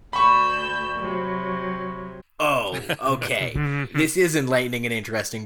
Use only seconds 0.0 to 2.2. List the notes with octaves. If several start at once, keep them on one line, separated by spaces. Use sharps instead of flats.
D2 B5 C#6 E6 G6
C3 F#3